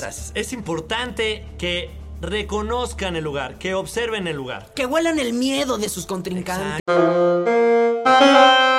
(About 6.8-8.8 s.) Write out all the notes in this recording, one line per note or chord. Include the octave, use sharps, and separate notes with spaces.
F3
E3
F3
A#3
C4
C#4
C4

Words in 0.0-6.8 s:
Gracias. Es importante que reconozcan el lugar, que observen el lugar. Que huelan el miedo de sus contrincantes.